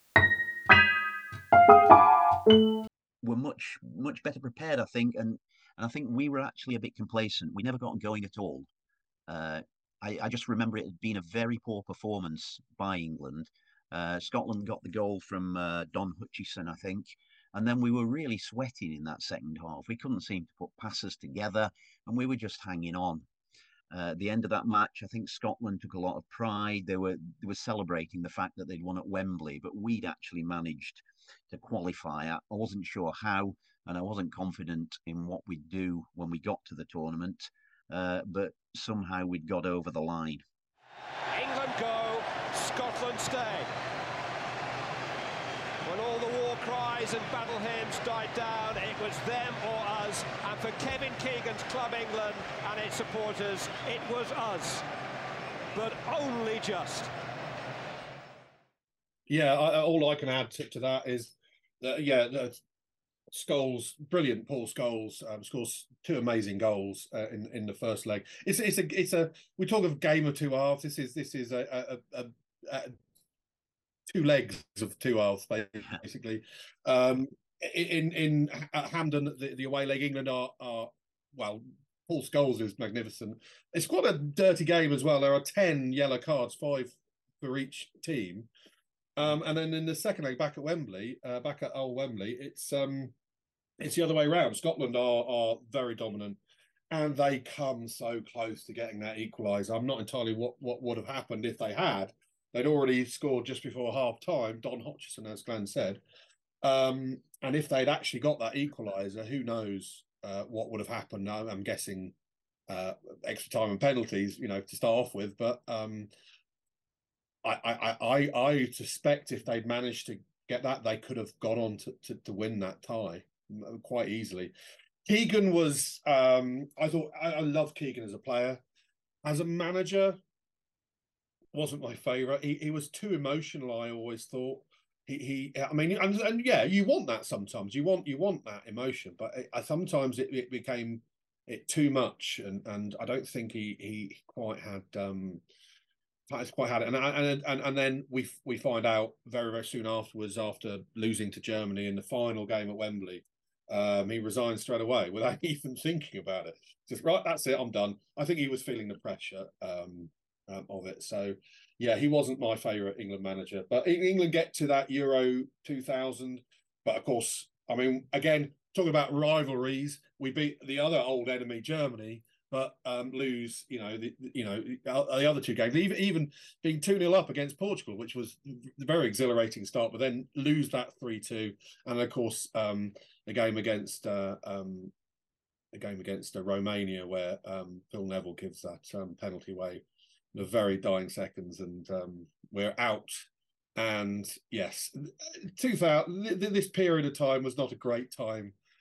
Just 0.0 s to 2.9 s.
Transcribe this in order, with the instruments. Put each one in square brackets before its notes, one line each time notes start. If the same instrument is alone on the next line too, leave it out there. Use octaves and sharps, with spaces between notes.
[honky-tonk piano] A#6
D#6 G6 G#6 B6 D#7 F7
F5
G#4 F5 G5 D#6
F5 F#5 G#5 A5 B5 D6
A3 F#7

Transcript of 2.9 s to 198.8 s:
were much much better prepared, I think, and and I think we were actually a bit complacent. We never got going at all. Uh, I, I, just remember it had been a very poor performance by England. Uh, Scotland got the goal from uh, Don Hutchison, I think, and then we were really sweating in that second half. We couldn't seem to put passes together, and we were just hanging on. Uh, at the end of that match, I think Scotland took a lot of pride. They were they were celebrating the fact that they'd won at Wembley, but we'd actually managed to qualify. I wasn't sure how, and I wasn't confident in what we'd do when we got to the tournament. Uh, but somehow we'd got over the line. England go, Scotland stay. When all the cries and battle hymns died down, it was them or us. And for Kevin Keegan's Club England and its supporters, it was us. But only just. Yeah, I, all I can add to, to that is that, yeah, Scholes, brilliant. Paul Scholes um, scores two amazing goals uh, in in the first leg. It's it's a it's a we talk of game of two halves. This is this is a, a, a, a two legs of two halves basically. Um, in in Hampden, the, the away leg, England are are well. Paul Scholes is magnificent. It's quite a dirty game as well. There are ten yellow cards, five for each team. Um, and then in the second leg, back at Wembley, uh, back at Old Wembley, it's um, it's the other way around. Scotland are are very dominant, and they come so close to getting that equaliser. I'm not entirely what what would have happened if they had. They'd already scored just before half time. Don Hutchison, as Glenn said, um, and if they'd actually got that equaliser, who knows uh, what would have happened? I'm guessing uh, extra time and penalties, you know, to start off with. But um, I, I, I, I suspect if they'd managed to get that, they could have gone on to, to, to win that tie quite easily. Keegan was, um, I thought, I, I loved Keegan as a player. As a manager, wasn't my favourite. He, he was too emotional, I always thought. He, he I mean, and, and yeah, you want that sometimes. You want you want that emotion, but it, sometimes it, it became it too much, and and I don't think he he quite had um quite had it, and and and and then we we find out very very soon afterwards, after losing to Germany in the final game at Wembley, um, he resigned straight away without even thinking about it. Just right, that's it, I'm done. I think he was feeling the pressure um, um, of it. So, yeah, he wasn't my favourite England manager. But England get to that Euro 2000. But of course, I mean, again, talking about rivalries, we beat the other old enemy, Germany, but um, lose, you know, the, you know the other two games, even even being two 0 up against Portugal, which was a very exhilarating start, but then lose that three two, and of course um, the game against uh, um, a game against uh, Romania where um, Phil Neville gives that um, penalty away the very dying seconds, and um, we're out. And yes, 2000, this period of time was not a great time